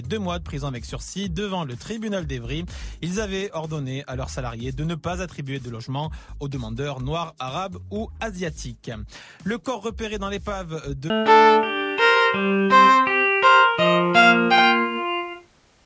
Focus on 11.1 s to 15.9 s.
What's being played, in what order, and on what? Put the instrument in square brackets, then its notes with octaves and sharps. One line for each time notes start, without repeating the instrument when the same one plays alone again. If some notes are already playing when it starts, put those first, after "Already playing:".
Already playing: [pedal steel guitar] A3
[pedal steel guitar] D4 [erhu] A4
[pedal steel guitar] G4
[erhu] A#4 [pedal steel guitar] C5
[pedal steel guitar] G3
[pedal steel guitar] C4 [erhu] C5
[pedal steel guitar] G4
[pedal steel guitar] A#4 [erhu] C5
[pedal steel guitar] F3 [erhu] D#5
[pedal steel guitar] A#3 [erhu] F5
[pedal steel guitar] F4 [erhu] G5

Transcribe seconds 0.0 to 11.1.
2 mois de prison avec sursis devant le tribunal d'Evry. Ils avaient ordonné à leurs salariés de ne pas attribuer de logement aux demandeurs noirs, arabes ou asiatiques. Le corps repéré dans l'épave de